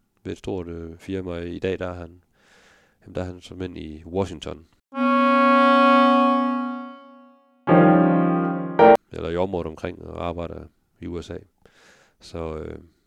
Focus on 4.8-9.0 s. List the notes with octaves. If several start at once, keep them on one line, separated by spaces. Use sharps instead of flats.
B3 C#4
D#3 F3 G3 C#4
A3 E4 A#4 D5 G5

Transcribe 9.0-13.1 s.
eller i området omkring, og arbejder i USA. Så, øh,